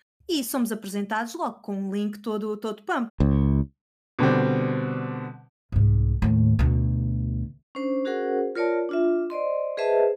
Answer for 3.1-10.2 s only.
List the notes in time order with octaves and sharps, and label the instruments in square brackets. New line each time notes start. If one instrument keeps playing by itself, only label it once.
[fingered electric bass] C#2
[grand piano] B2 D3 G3 C4
[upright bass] C2 G#2
D#2 A2
D2 B2
[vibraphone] C#4 D4 C5
C#4 F#4 G#4 A#4 C5 F#5
F4 A#4 C#5 D5 A5
D4 F4 E5
C5 D5 D#5 C6
G#4 B4 C5 D#5 E5 A5